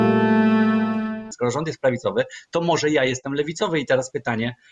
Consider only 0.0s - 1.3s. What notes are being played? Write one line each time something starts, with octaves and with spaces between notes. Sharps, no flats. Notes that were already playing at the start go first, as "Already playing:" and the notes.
Already playing: A#2 G3 A3 A#3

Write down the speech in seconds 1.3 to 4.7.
skoro rząd jest prawicowy, to może ja jestem lewicowy i teraz pytanie,